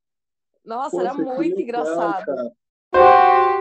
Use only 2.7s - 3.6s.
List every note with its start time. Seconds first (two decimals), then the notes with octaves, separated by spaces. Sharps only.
2.94 F#4 G4 C5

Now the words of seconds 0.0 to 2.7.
Nossa, Poxa, era muito engraçado. Cara.